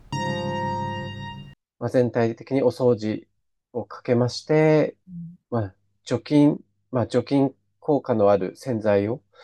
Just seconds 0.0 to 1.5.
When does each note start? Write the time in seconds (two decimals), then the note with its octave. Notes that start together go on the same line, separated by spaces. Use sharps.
0.12 G#2 C#3 F3 G3 A#5